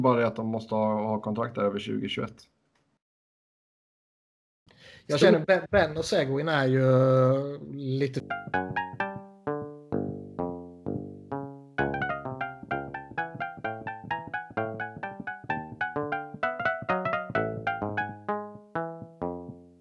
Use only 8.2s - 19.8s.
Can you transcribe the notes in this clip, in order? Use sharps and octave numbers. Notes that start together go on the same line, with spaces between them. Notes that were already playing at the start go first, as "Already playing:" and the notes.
Already playing: G1
F5 G5
F#2 F#5 G#5
G#5 A#5
G3 G5 A5
D3
G1
F2
G1
C#3
C#2 F#5 G#5
G5
F#5
D#5 F5
C3
F5 G5
C#2 F5 G5
G5 A5
E3 F#5 G#5
F5 G5
A2 F5 G5
G5 A5
E3 G#5 A#5
F#5 G#5
A2 F5 G5
F#5 G#5
G3 G5 A5
F#5 G#5
D#2 G5 A5
F#5 G#5
D3
F5 G5
B3 E5 F#5
F5
E5 F#5
F#3 D#5 F5
E5
D#5 F5
A1 E5 F#5
F5 G5
G#2
F#5 G#5
G#3
E3
F2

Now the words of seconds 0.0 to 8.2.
bara att de måste ha, ha kontrakt där över 2021. Jag känner Ben- Ben och Seguin är ju lite